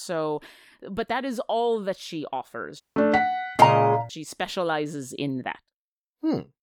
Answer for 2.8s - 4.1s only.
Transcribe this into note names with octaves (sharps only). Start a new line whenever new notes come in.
A3 D4
F#5 B6
A#2 C#3 G#3 D#5 F5 A#5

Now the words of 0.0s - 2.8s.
So, but that is all that she offers.